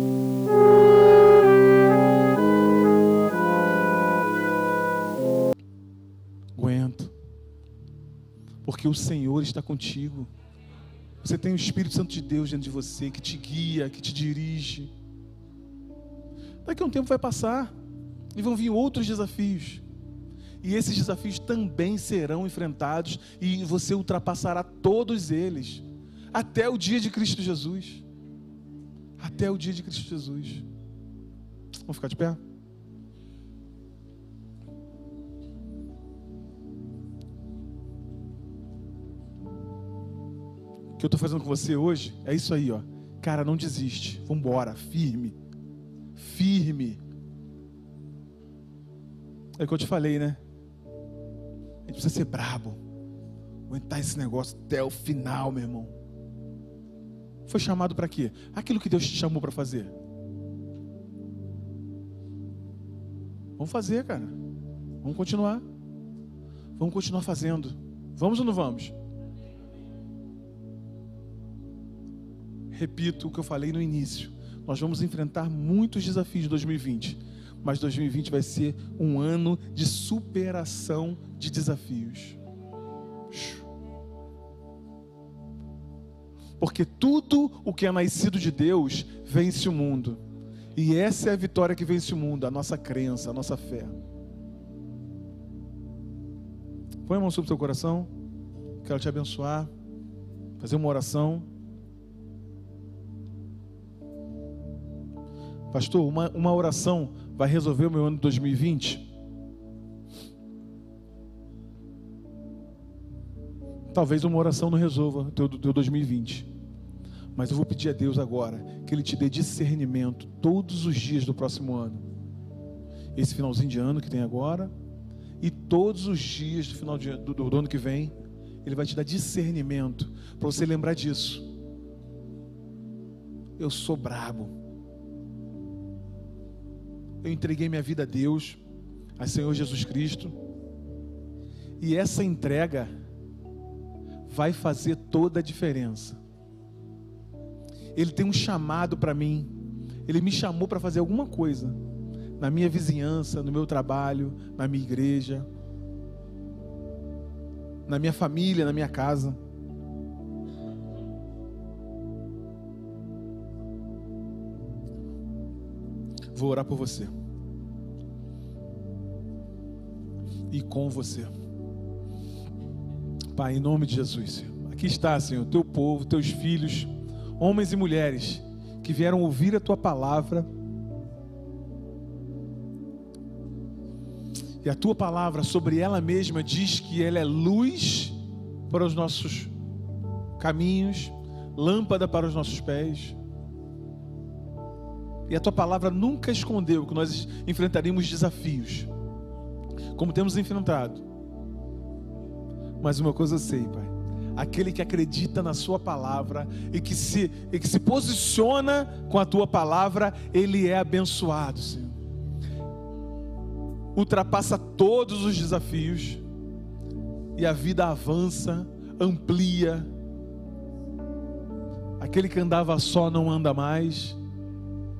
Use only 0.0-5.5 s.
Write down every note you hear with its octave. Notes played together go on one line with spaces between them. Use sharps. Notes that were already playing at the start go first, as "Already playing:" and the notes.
Already playing: C3 G3
B2 G3 G#4
C3 G3 G4
G#4
G#2 D#3 G#3 B4
G#4
G2 F3 G#3 B4
G#2 F3 G#3
C3 F3 G#3 C5